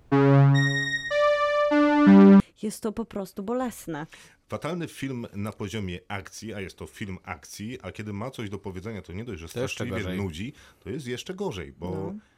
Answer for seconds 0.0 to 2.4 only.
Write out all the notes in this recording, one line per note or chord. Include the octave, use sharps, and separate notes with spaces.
C#3
A#6
D5
D4
G3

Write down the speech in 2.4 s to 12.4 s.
Jest to po prostu bolesne. Fatalny film na poziomie akcji, a jest to film akcji, a kiedy ma coś do powiedzenia, to nie dość, że straszliwie nudzi, to jest jeszcze gorzej, bo No.